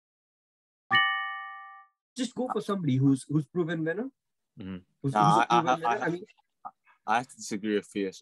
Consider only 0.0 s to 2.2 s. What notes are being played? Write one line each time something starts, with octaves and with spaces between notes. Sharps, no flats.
G5 D6 A6 A#6 C#7 F#7